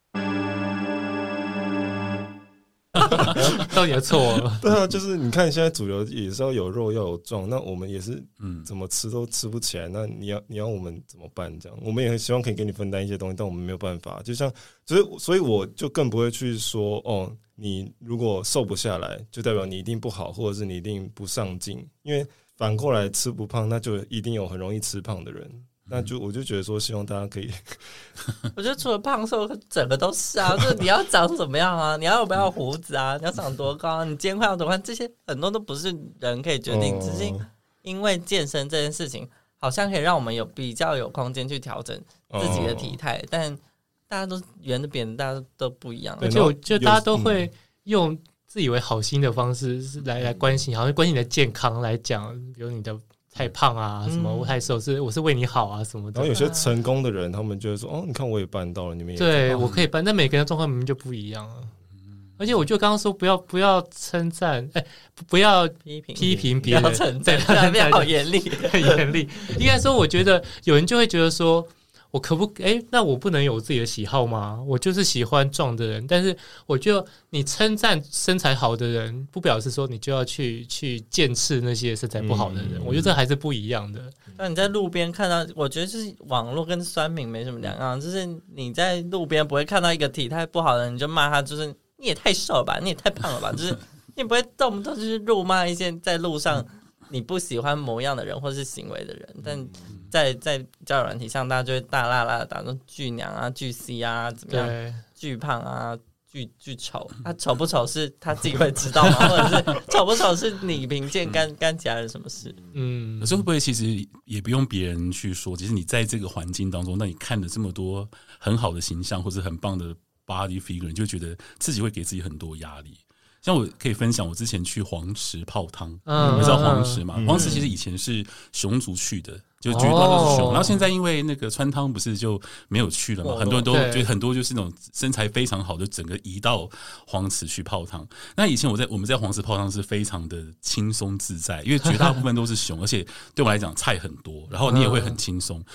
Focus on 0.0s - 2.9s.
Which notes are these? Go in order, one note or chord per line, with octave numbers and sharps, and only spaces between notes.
G#2 G3 D4 G#6 E7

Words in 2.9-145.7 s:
到底错？对啊，就是你看现在主流也是要有肉要有壮，那我们也是，嗯，怎么吃都吃不起来。那你要你要我们怎么办？这样我们也很希望可以给你分担一些东西，但我们没有办法。就像，所以所以我就更不会去说，哦，你如果瘦不下来，就代表你一定不好，或者是你一定不上进。因为反过来吃不胖，那就一定有很容易吃胖的人。那就我就觉得说，希望大家可以。我觉得除了胖瘦，整个都是啊。就是你要长怎么样啊？你要不要胡子啊？你要长多高啊？你肩宽要多宽？这些很多都不是人可以决定。只是因为健身这件事情，好像可以让我们有比较有空间去调整自己的体态。但大家都圆的扁的，大家都不一样。而且我觉得大家都会用自以为好心的方式来来关心，好像关心你的健康来讲，比如你的。太胖啊，什么我太瘦是我是为你好啊什么的。然后有些成功的人，他们就会说：“哦，你看我也办到了，你们也对我可以办。”但每个人状况明明就不一样啊。而且我就刚刚说不要不要称赞，哎，不要批评批评别人，称赞不要好严厉，很 严厉。应该说，我觉得有人就会觉得说。我可不哎、欸，那我不能有自己的喜好吗？我就是喜欢壮的人，但是我就你称赞身材好的人，不表示说你就要去去剑刺那些身材不好的人。嗯、我觉得这还是不一样的。那你在路边看到，我觉得就是网络跟酸民没什么两样，就是你在路边不会看到一个体态不好的人，你就骂他，就是你也太瘦了吧，你也太胖了吧， 就是你不会动不动就是辱骂一些在路上你不喜欢模样的人或是行为的人，但。在在交友软体上，大家就会大剌剌的打说巨娘啊、巨 C 啊，怎么样？巨胖啊、巨巨丑，他丑不丑是他自己会知道吗？或者是丑不丑是你凭借干干其他人什么事？嗯，可是会不会其实也不用别人去说？其实你在这个环境当中，那你看了这么多很好的形象或者很棒的 body figure，你就觉得自己会给自己很多压力。像我可以分享，我之前去黄池泡汤，嗯、你知道黄池吗？嗯、黄池其实以前是熊族去的，就绝大多数是熊。哦、然后现在因为那个川汤不是就没有去了嘛，哦、很多人都觉得很多就是那种身材非常好的，整个移到黄池去泡汤。那以前我在我们在黄池泡汤是非常的轻松自在，因为绝大部分都是熊，而且对我来讲菜很多，然后你也会很轻松。